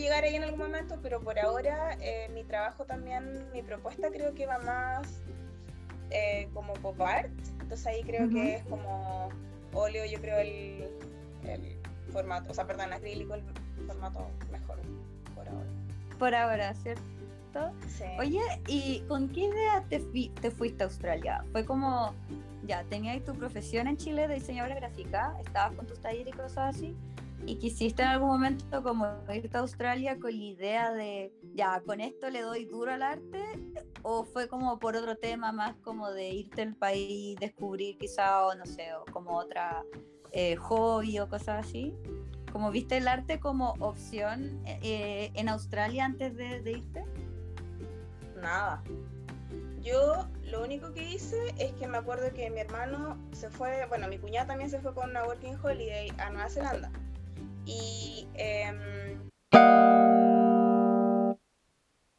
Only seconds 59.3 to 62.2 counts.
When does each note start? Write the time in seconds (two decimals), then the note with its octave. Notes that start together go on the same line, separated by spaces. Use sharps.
59.53 G3 A#3 D#5 F5 F#5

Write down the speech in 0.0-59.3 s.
llegar ahí en algún momento, pero por ahora eh, mi trabajo también, mi propuesta creo que va más eh, como pop art, entonces ahí creo que es como óleo, yo creo el, el formato, o sea, perdón, acrílico, el formato mejor por ahora. Por ahora, ¿cierto? Sí. Oye, ¿y con qué idea te, te fuiste a Australia? Fue como, ya, tenías tu profesión en Chile de diseñadora gráfica, estabas con tus talleres y cosas así, y quisiste en algún momento como irte a Australia con la idea de, ya, con esto le doy duro al arte, o fue como por otro tema más como de irte al país, descubrir quizá, o no sé, o como otra eh, hobby o cosas así? ¿Como viste el arte como opción eh, en Australia antes de, de irte? Nada. Yo lo único que hice es que me acuerdo que mi hermano se fue, bueno, mi cuñada también se fue con una Working Holiday a Nueva Zelanda. Y em,